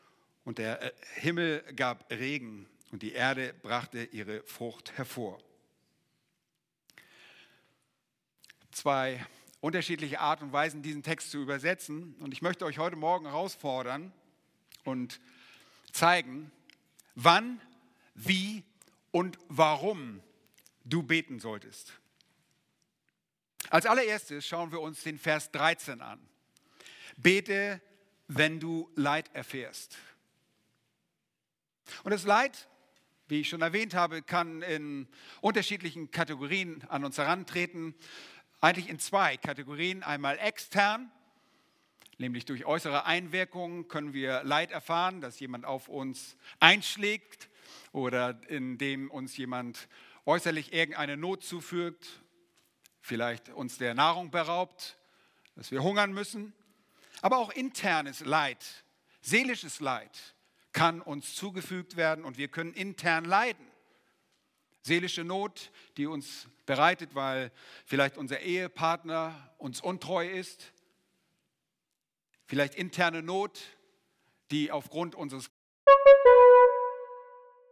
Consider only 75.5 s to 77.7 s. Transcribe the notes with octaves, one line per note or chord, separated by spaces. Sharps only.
C#5
C#5
B4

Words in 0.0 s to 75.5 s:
und der äh, Himmel gab Regen, und die Erde brachte ihre Frucht hervor. Zwei unterschiedliche Art und Weisen, diesen Text zu übersetzen. Und ich möchte euch heute Morgen herausfordern und zeigen, wann, wie und warum du beten solltest. Als allererstes schauen wir uns den Vers 13 an. Bete, wenn du Leid erfährst. Und das Leid, wie ich schon erwähnt habe, kann in unterschiedlichen Kategorien an uns herantreten eigentlich in zwei Kategorien. Einmal extern, nämlich durch äußere Einwirkungen können wir Leid erfahren, dass jemand auf uns einschlägt oder indem uns jemand äußerlich irgendeine Not zufügt, vielleicht uns der Nahrung beraubt, dass wir hungern müssen. Aber auch internes Leid, seelisches Leid kann uns zugefügt werden und wir können intern leiden. Seelische Not, die uns bereitet, weil vielleicht unser Ehepartner uns untreu ist. Vielleicht interne Not, die aufgrund unseres